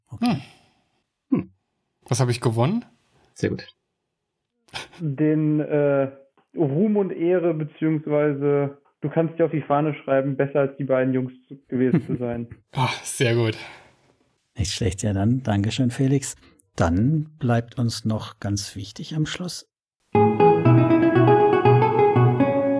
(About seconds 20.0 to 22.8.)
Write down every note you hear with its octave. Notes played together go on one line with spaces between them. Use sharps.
A2 G#4
E3 G#4
B2 E4
D#4
E4
E4
B2 F#4
G#4
G#4
F#4
B2 G#4
A4
G#4
B2 F#4
C#4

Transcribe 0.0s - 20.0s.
Okay. Was habe ich gewonnen? sehr gut. den äh, Ruhm und Ehre, beziehungsweise du kannst dir auf die Fahne schreiben, besser als die beiden Jungs gewesen zu sein. Ah, sehr gut. Nicht schlecht, ja dann. Dankeschön, Felix. Dann bleibt uns noch ganz wichtig am Schluss.